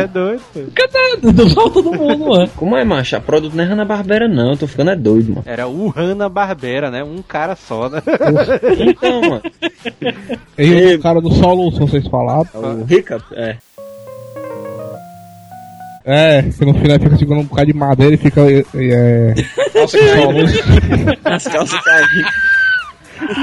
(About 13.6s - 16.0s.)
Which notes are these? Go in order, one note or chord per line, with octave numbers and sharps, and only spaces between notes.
G#3 C#5
A#2
C5
A#2
D#4 C#5
C5
G#3 A#4
C#5
A#2 D#5
F3 F5
G#2
G#2
A#3 F#5
F3
F#5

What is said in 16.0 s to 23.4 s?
É, que no final fica segurando um bocado de madeira e fica. É, é, Calça caindo. As calças caindo.